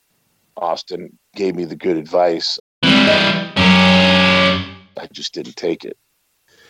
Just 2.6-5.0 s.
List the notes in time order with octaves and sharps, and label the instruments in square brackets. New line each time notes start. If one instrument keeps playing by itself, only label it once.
[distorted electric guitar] E3 G3 [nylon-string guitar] G#3 C4
[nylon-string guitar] D#5
[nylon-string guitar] F#2 [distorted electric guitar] C#4 G4